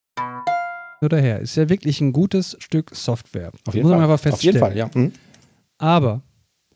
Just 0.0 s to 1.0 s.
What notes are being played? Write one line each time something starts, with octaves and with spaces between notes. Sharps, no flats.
B2
F5